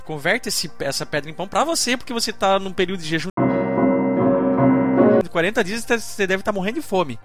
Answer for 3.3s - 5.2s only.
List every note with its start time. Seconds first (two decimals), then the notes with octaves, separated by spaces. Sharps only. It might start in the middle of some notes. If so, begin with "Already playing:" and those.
3.37 C2 C3 F#3
3.77 C2 C3 F#3
4.17 C2 C3 F#3
4.58 C2 C3 F#3
4.97 A#2 G#3 C#4 F#4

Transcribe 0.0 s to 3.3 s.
Converte esse, essa pedra em pão para você, porque você tá num período de jejum